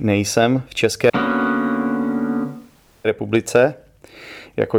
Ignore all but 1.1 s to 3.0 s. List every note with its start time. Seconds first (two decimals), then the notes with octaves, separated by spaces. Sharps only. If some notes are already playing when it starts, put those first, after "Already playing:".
1.14 D3 A#3 B3 C#4 F#4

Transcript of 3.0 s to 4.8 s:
republice, jako